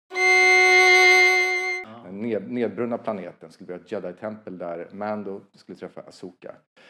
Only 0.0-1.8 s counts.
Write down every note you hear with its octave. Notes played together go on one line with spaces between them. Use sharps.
F#4 C7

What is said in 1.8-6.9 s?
Den ned, nedbrunna planeten skulle bli ett Jedi-tempel där Mando skulle träffa Asoka.